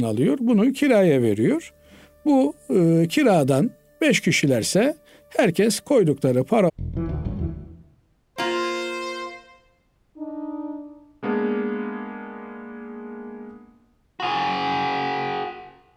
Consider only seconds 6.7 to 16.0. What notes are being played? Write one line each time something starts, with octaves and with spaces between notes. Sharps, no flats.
E1
F1 E3
A1 D2
A1 G2
E1 D2 E3
A#3 F4 C5
D4 D#4
G#3 A#3 B3 D4 G#4
F#4 G#4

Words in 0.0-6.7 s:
alıyor, bunu kiraya veriyor. Bu e, kiradan 5 kişilerse herkes koydukları para